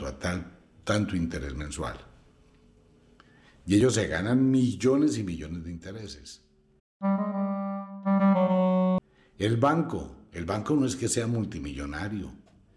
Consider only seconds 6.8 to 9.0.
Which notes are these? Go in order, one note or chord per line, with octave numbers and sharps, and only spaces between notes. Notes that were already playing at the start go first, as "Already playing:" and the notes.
G3
G#3
G3
G3
G3
F#3
F#3